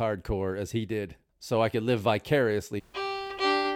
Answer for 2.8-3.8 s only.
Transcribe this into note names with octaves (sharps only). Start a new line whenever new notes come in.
G4
D4 G4